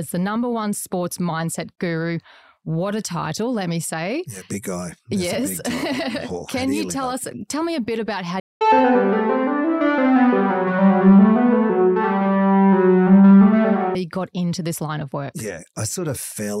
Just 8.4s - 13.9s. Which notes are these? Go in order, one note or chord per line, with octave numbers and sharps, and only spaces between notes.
A4
C4
B3
G3
A3
C4
D4
E4
D4
C4
B3
G3
F#3
F#3
G3
F#3
G3
A3
B3
A3
F#3
A3
G3
G3
F#3
G3
G3
A3
A3
G3
F#3